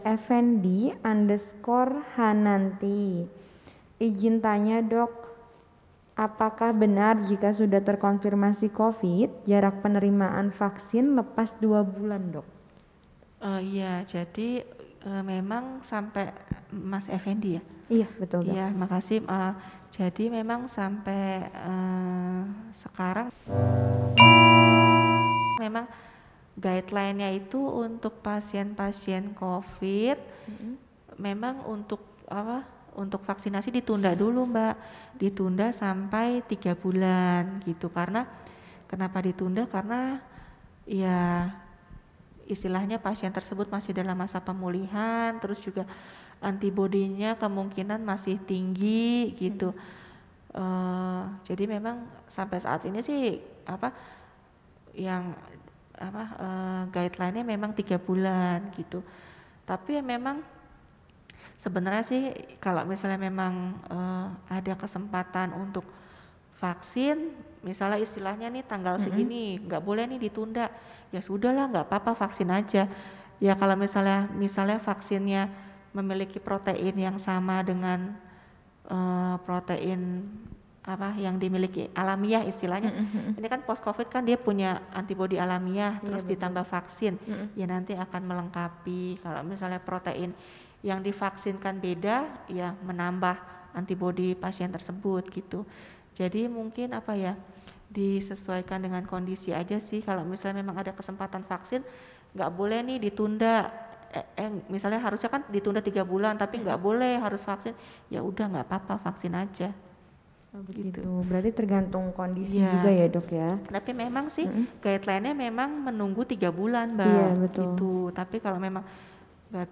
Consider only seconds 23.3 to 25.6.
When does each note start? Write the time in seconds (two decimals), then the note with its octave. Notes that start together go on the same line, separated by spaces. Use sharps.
23.48 G2 B2
24.18 A#2 E4 B5 D7 F7